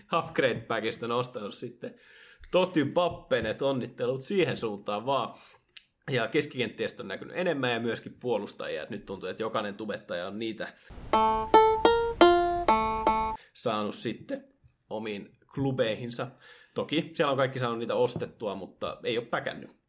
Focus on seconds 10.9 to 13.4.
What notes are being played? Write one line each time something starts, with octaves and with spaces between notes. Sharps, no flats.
A3
A4
A#4
F4
A3
A3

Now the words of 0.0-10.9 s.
upgrade packista nostanut sitten Toty Pappen, että onnittelut siihen suuntaan vaan. Ja keskikenttiestä on näkynyt enemmän ja myöskin puolustajia. Nyt tuntuu, että jokainen tubettaja on niitä